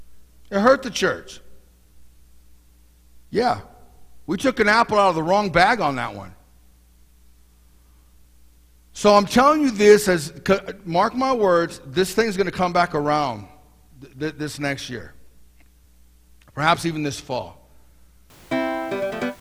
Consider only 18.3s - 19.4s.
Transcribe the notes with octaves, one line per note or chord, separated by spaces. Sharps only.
C4 E4
G3 B3
G3
F3 A3
G3 B3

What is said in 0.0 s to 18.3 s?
It hurt the church. Yeah. We took an apple out of the wrong bag on that one. So I'm telling you this as, mark my words, this thing's going to come back around th- this next year. Perhaps even this fall.